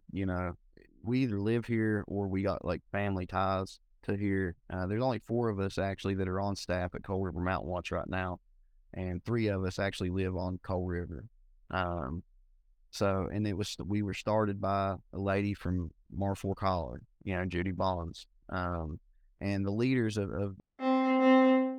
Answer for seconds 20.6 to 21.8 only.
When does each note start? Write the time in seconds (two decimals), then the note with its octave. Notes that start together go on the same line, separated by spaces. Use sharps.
20.80 C4
21.19 C4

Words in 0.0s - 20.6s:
you know, we either live here or we got like family ties to here. Uh, there's only four of us actually that are on staff at Coal River Mountain Watch right now, and three of us actually live on Coal River. Um, so, and it was we were started by a lady from Marfork Holler, you know, Judy Bonds. Um, and the leaders of, of